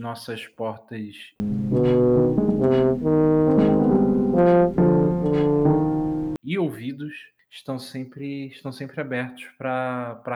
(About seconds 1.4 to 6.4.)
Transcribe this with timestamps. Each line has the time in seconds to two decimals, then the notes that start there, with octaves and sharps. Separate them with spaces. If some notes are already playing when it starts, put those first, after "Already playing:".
Already playing: G#2
1.50 C3
1.72 B2 D3
2.16 D#3
2.38 G#3
2.48 G#3
2.59 C3 B3
3.04 D#3
3.47 C4
3.58 G#3
3.69 C4
3.80 B3
3.91 G3
4.34 F3
4.77 D3 F3
5.22 D3
5.65 D#3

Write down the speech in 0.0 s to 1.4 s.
nossas portas